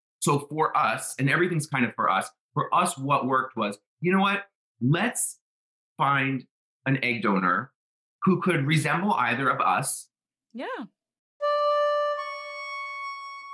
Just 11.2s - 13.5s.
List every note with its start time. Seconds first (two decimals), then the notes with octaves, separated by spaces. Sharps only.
11.42 D5
12.18 C#6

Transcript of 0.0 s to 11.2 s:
So for us and everything's kind of for us for us what worked was you know what? Let's find an egg donor who could resemble either of us Yeah.